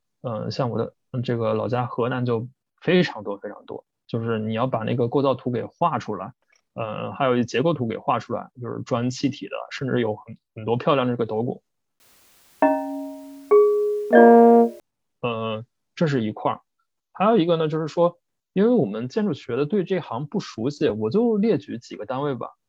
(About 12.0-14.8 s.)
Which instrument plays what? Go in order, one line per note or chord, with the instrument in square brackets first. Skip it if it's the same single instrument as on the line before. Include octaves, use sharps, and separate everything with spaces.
[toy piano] C#4 D#5 A#5
G#4
[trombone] A#3 [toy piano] F4 D5 D#5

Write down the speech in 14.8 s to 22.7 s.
呃，这是一块儿。还有一个呢，就是说，因为我们建筑学的对这行不熟悉，我就列举几个单位吧。